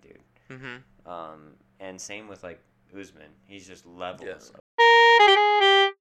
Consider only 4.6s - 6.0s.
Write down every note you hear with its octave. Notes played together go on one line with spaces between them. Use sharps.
A#4
G#4
G4
G#4
G4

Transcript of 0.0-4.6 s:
dude. Mm-hmm. Um, and same with like Usman, he's just levels Yeah.